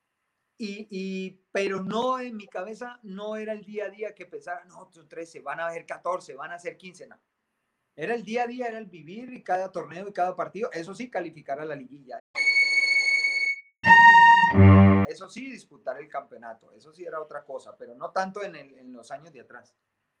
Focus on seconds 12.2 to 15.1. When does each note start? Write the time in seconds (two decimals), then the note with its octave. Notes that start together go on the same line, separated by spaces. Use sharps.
12.38 C#7
13.86 A#5
14.54 G2